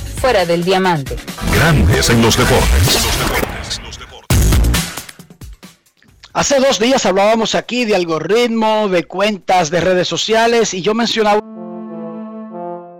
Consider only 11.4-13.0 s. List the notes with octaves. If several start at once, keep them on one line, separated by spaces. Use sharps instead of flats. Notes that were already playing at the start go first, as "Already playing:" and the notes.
Already playing: A3
F3
E3
F3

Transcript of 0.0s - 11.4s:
fuera del diamante. Grandes en los deportes. Hace dos días hablábamos aquí de algoritmo, de cuentas de redes sociales y yo mencionaba